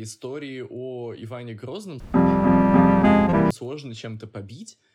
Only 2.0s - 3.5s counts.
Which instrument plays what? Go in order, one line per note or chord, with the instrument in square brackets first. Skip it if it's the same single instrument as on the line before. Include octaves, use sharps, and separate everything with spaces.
[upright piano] F2 C3 F3 [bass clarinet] G3
[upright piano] F2 C3 F3
F2 C3 F3
[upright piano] F2 C3 F3 [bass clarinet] G#3
[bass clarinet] F3
[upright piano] C3 E3 A#3 E4 [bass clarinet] G3